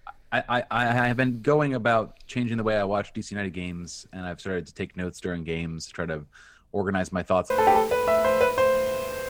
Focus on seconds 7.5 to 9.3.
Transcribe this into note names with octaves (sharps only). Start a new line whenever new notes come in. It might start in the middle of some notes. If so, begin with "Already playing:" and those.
Already playing: B4 C5
A4
G4
A4
B4
E5
C5
B4
C5